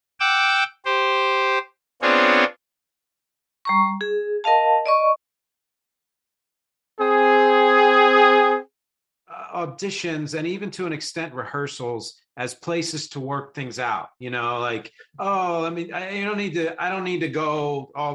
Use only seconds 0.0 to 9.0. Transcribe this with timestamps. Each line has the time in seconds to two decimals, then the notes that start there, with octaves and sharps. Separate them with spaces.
0.20 F#5 G5 D6 E6
0.85 G4 C5
2.02 B3 C4 D4 F4 G#4 C#5
3.65 G3 A#5 C#6
4.01 G#4
4.44 A#4 D#5 F5 A5
4.86 D5 D#5 C#6
7.00 C4 G#4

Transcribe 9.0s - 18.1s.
uh, auditions and even to an extent rehearsals as places to work things out you know like oh i mean I, don't need to i don't need to go all